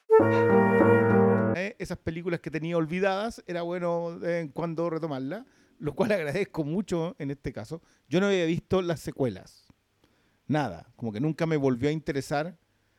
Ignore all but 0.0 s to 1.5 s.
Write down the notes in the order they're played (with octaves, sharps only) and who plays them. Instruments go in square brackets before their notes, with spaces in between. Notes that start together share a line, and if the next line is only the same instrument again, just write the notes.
[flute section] A4
[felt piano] A2 [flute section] A#4
[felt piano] G3 A#3
A2
G3 A#3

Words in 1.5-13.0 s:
vez, esas películas que tenía olvidadas era bueno de vez en cuando retomarlas, lo cual agradezco mucho en este caso. Yo no había visto las secuelas. Nada, como que nunca me volvió a interesar